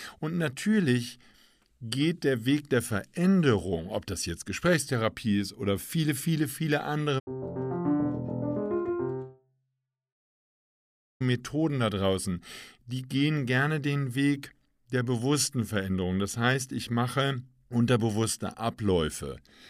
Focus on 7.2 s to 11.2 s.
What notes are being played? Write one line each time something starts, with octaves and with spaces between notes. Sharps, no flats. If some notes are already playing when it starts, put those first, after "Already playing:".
C3
F1
C3
F3
D3
E1
E1
E1
D4
G#3
F4
F4
C3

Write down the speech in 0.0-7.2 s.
Und natürlich geht der Weg der Veränderung, ob das jetzt Gesprächstherapie ist oder viele, viele, viele andere